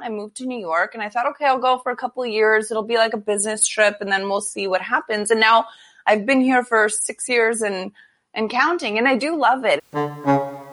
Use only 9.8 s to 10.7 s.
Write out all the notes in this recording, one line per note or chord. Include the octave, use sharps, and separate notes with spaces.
D3
C#3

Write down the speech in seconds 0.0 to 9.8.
I moved to New York, and I thought, okay, I'll go for a couple of years. It'll be like a business trip, and then we'll see what happens. And now I've been here for six years and and counting, and I do love it.